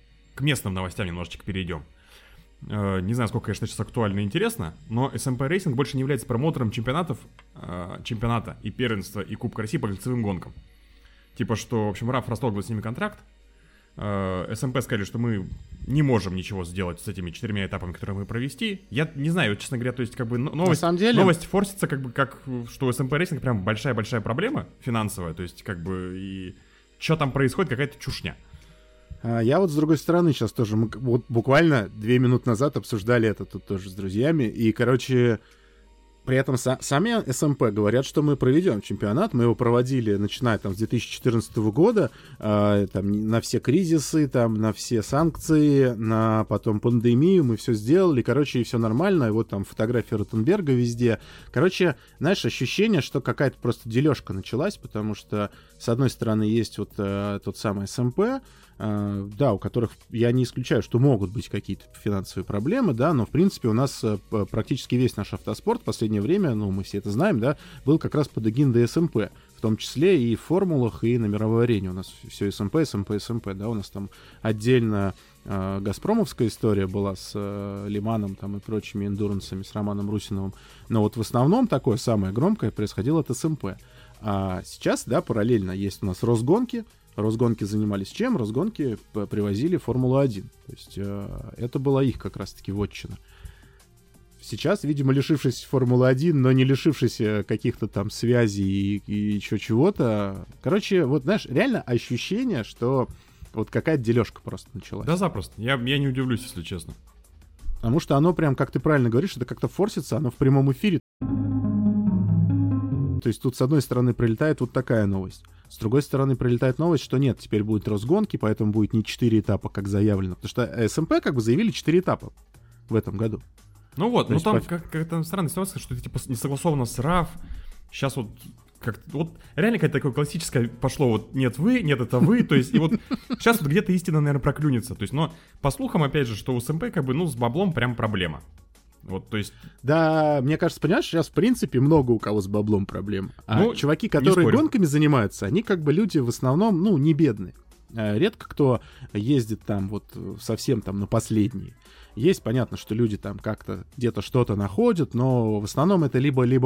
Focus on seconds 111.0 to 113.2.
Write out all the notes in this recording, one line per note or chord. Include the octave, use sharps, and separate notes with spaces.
G#1 G#2 C4
C#4
C4
C#4
C4
G#3
G#3
G#1 G#2 F#3
E3
C#4
C4
F#2 C#3